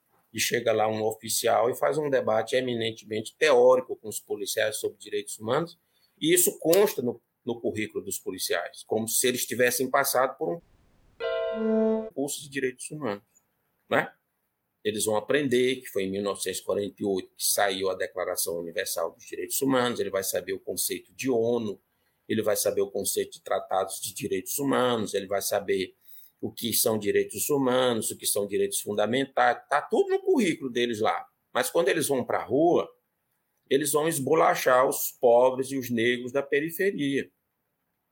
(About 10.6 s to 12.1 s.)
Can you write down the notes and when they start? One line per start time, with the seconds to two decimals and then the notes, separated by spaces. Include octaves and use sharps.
11.20 A#4 C5 E5
11.54 A3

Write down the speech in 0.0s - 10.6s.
e chega lá um oficial e faz um debate eminentemente teórico com os policiais sobre direitos humanos, e isso consta no no currículo dos policiais, como se eles tivessem passado por um